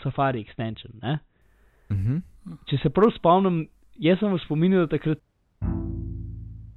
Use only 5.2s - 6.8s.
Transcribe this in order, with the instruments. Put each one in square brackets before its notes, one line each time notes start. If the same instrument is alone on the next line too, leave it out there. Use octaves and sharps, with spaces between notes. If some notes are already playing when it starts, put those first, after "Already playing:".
[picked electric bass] A1 F2 A2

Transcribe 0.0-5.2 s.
Safari extension. Ne? Mhm. Če se prav spomnim, jaz sem v spominu, da takrat